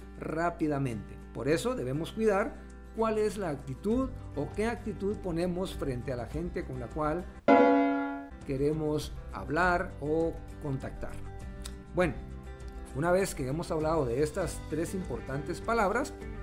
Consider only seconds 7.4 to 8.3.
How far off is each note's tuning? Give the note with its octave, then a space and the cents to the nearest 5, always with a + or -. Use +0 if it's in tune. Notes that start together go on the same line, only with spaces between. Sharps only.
C#4 +20 B4 +0 F5 -30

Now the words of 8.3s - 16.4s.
queremos hablar o contactar. Bueno, una vez que hemos hablado de estas tres importantes palabras,